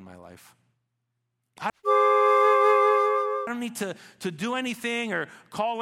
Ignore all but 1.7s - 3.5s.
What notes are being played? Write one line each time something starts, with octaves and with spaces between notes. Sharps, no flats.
G#4 C5 D6